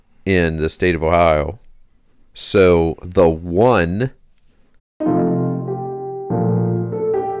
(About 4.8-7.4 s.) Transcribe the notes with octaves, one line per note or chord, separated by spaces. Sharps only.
D#4
C3 F3 A3 F4
G4
A#2 F3 A3
A4
G4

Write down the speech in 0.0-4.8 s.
in the state of Ohio. So the one